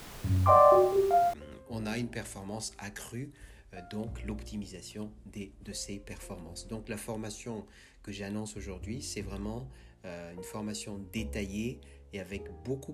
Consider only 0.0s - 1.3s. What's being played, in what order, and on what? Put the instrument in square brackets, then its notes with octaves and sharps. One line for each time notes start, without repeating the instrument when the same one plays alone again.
[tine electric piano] F#2
D5 D#5 F#5 G5 C6 D6
F#4
G4
F5